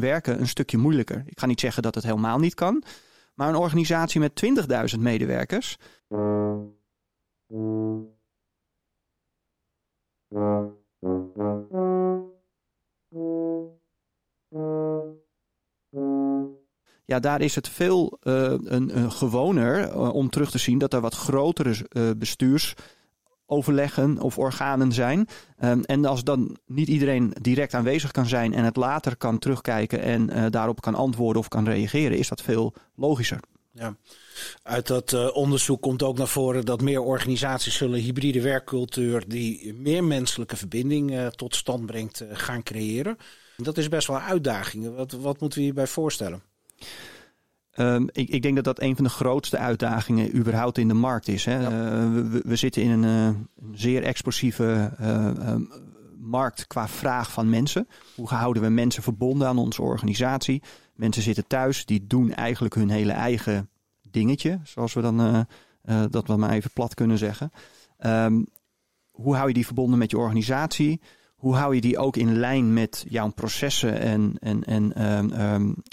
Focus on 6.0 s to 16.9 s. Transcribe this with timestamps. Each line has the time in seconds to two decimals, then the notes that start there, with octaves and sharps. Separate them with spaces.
6.12 G#2
7.52 A2
10.33 G#2
11.02 F#2
11.38 G#2
11.73 F#3
13.14 E3
14.54 D#3
15.95 C#3